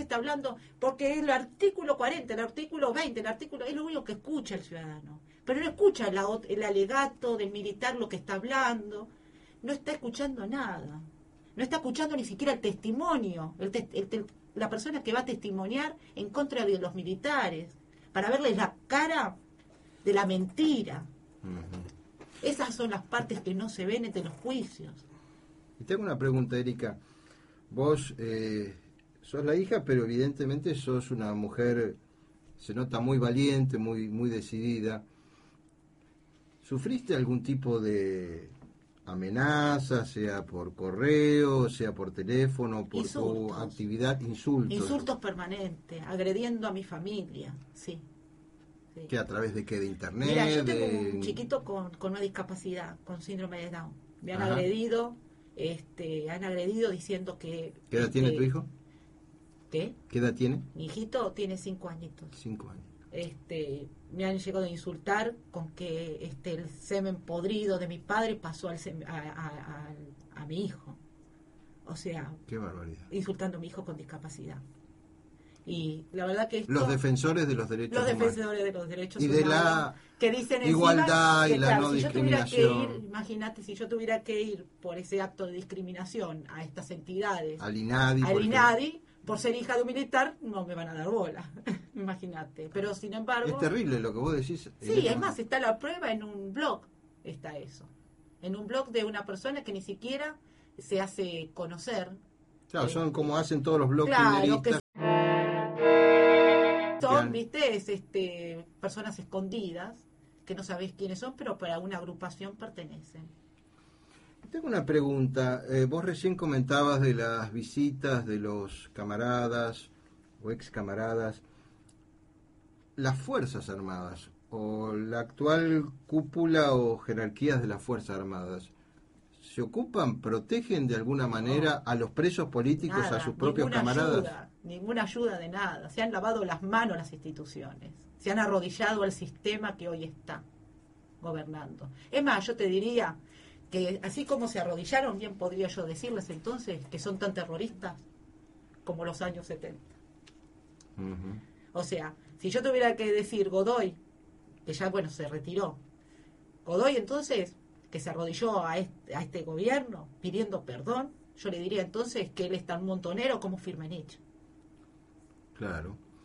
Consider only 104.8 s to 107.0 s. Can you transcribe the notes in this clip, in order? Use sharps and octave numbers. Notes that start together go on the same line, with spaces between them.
D#3 F3 A3
B2 G#3 E4 A#4